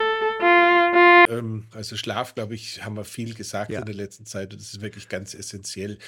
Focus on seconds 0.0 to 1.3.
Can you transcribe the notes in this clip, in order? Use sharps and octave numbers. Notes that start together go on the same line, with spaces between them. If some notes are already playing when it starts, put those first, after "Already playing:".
Already playing: A4
F4
F4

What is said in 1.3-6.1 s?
Ähm, also Schlaf, glaube ich, haben wir viel gesagt ja. in der letzten Zeit und das ist wirklich ganz essentiell.